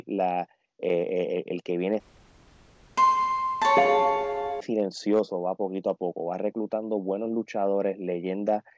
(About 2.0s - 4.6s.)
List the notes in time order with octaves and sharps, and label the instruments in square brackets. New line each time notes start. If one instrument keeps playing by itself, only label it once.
[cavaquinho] C6
C#5 A5
[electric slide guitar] G#4 F5